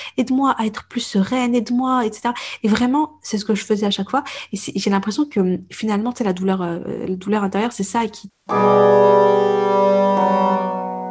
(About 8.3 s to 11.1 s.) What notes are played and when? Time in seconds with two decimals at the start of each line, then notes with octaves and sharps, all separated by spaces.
8.49 B2 G3 G#4 D6
10.17 F#3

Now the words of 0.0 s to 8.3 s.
Aide-moi à être plus sereine. Aide-moi, etc. Et vraiment, c'est ce que je faisais à chaque fois. Et j'ai l'impression que finalement, c'est la douleur, euh, la douleur intérieure, c'est ça qui